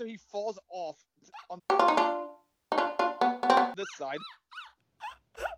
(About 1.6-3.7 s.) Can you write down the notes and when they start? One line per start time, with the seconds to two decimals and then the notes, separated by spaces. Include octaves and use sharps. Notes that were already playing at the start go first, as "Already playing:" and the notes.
1.70 G4
1.79 F4
1.88 D#4
1.97 D4 F4
2.72 D#4
2.78 D4 F4
2.99 D4 F4
3.21 B3
3.43 B3
3.50 C4
3.57 B3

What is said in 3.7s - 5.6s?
this side.